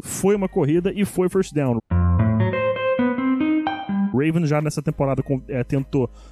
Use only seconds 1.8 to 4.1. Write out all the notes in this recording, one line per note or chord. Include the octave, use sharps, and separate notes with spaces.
F2
A2
F#3
C5
C5
B3
C4
D#4
G5
G3